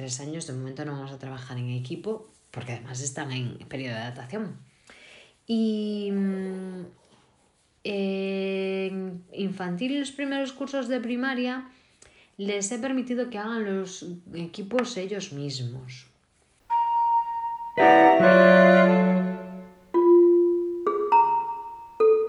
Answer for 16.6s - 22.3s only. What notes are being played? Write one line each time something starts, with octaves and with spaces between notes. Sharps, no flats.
A#5
E4 G4 B4 D5 E5 F#5 A#5
F#3 F4 C#5 D5 F#6
A4
F4
G#4
A#5
A4